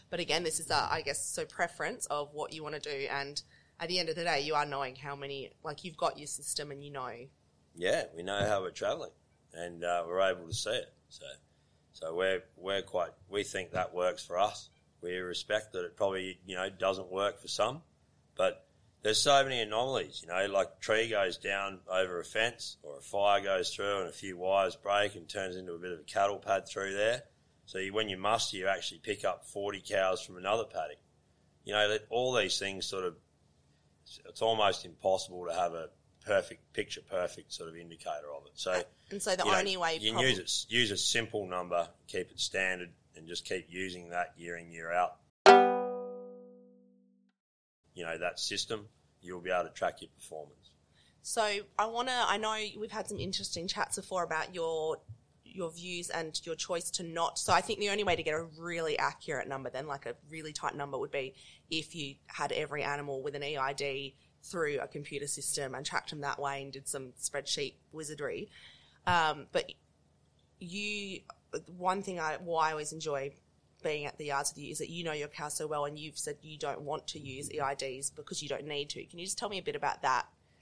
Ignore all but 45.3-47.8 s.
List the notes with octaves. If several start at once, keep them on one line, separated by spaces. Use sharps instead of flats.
G3 B3